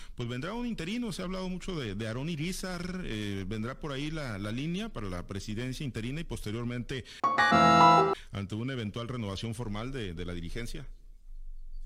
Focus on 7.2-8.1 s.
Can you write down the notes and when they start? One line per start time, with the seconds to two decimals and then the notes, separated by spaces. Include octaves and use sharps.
7.24 C#6
7.38 G#5 D6 F#6 A#6
7.51 F1 E3 F5 E6
7.81 B5
7.98 G4